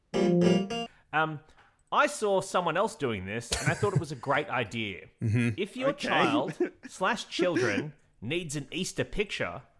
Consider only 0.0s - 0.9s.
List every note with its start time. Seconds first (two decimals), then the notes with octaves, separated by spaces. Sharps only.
0.14 A#1 A#2 F3 G3
0.42 A2 G3 A#3
0.70 A#3